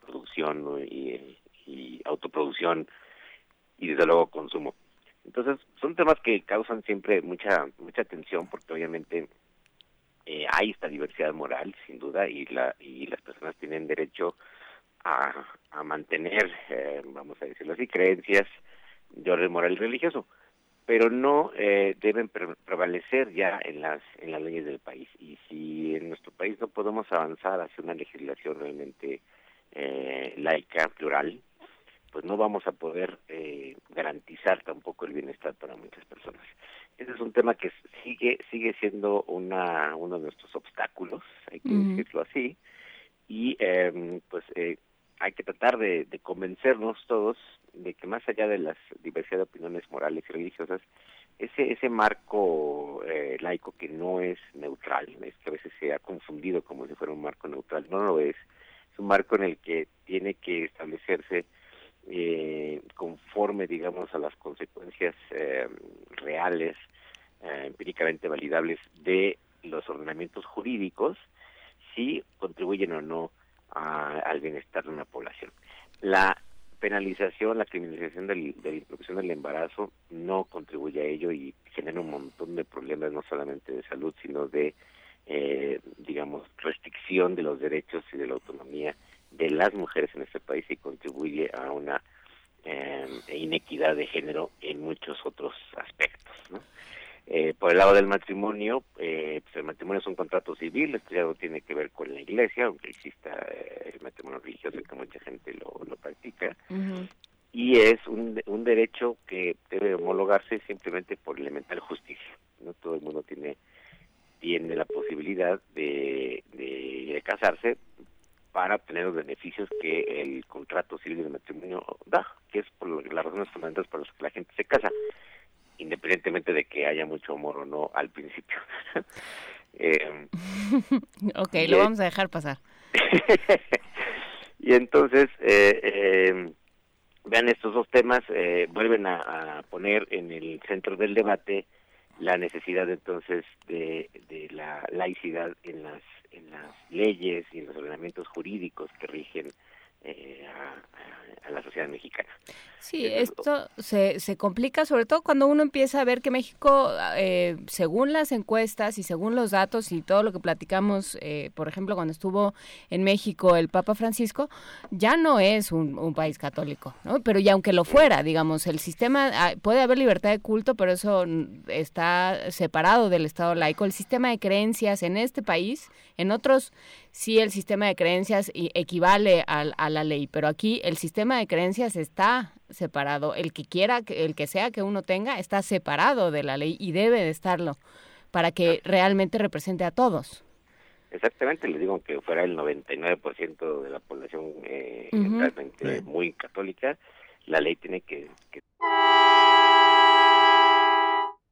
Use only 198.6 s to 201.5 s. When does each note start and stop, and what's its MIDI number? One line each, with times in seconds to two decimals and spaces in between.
198.83 201.27 64
198.83 201.27 67
198.83 201.27 68
198.83 201.27 83